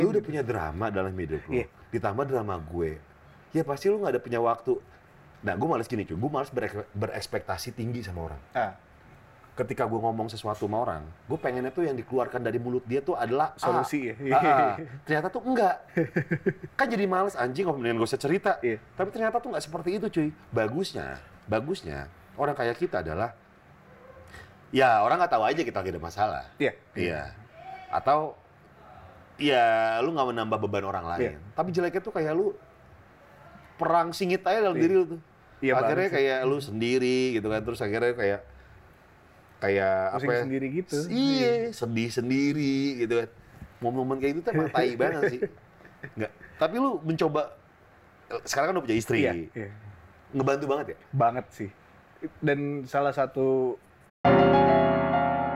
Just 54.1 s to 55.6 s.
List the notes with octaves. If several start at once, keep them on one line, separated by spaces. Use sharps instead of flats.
E2 C3 G3 C#4 F4 F5
F5
G#5
E5
F5